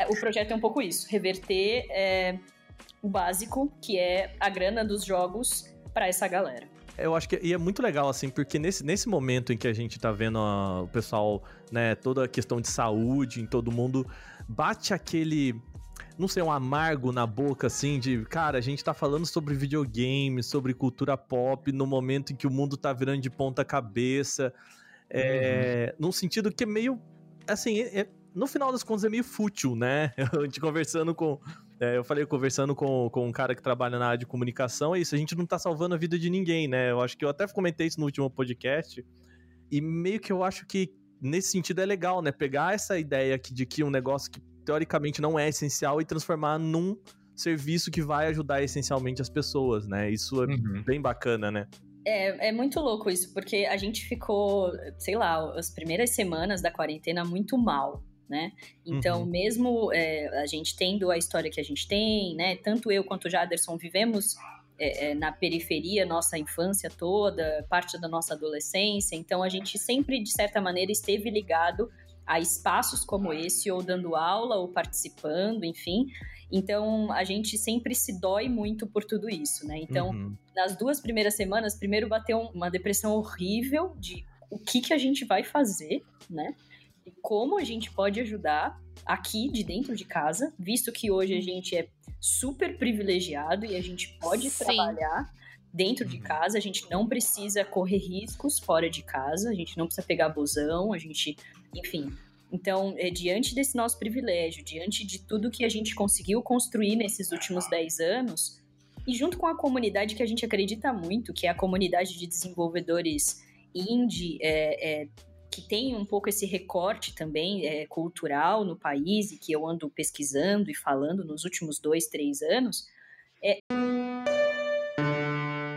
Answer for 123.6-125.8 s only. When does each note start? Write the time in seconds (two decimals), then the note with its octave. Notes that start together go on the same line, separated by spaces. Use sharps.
123.70 B3
124.26 D5
124.98 D3